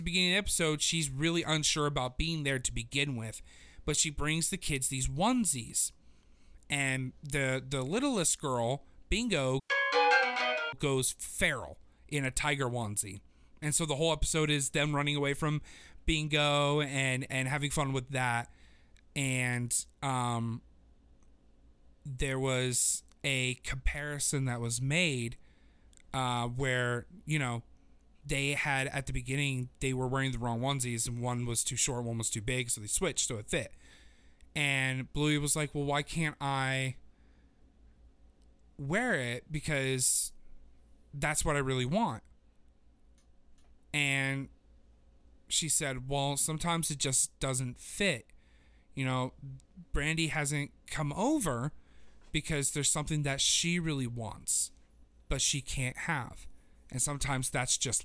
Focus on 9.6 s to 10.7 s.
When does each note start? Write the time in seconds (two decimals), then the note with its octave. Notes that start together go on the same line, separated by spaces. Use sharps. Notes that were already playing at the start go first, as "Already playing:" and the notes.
9.70 C#5 C6
9.92 D4 B4 G#5
10.11 C5 G5 F6 G6
10.23 B3
10.36 B3 D#4 E4 D#5
10.57 A#4